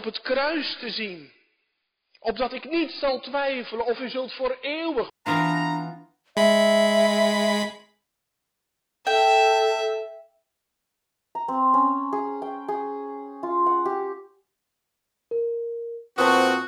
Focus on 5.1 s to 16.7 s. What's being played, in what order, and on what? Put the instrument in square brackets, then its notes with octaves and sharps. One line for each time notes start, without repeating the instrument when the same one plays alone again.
[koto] E3 B3 F4 [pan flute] D4 [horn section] A#5
[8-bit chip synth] G#3 B5 [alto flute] E5
[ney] A4 [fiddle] E5 [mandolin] G5
[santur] A#5
C4
C#4
G#4
G5
G#4
F4
F#5
G4
[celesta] A#4
[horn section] A#2 C4 F#4 [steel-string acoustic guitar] B4 C5 A5 [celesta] D#6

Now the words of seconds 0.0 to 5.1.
het kruis te zien? Opdat ik niet zal twijfelen of u zult voor eeuwig